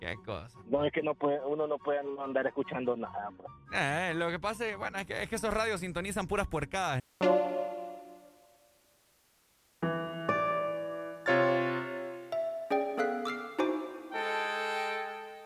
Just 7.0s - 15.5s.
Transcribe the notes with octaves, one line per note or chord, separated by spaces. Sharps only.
F#3 D4 F4
E3
D5
C3 F4 C#5 F6 A6
E5
C#4 G#4 D5 G5
B3 G#4 A4 F5 F#6 B6
D6 E6 F6 C7
D#4 E4 F#4 C5 G#5 D6
G#3 A4 G5